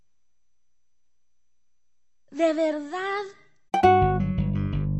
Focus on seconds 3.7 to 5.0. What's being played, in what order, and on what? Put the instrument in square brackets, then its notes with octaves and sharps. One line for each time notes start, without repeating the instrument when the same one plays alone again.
[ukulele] G5
[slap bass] G2 [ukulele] F#4 F#5
[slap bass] G1
F#3
G1
G2
G1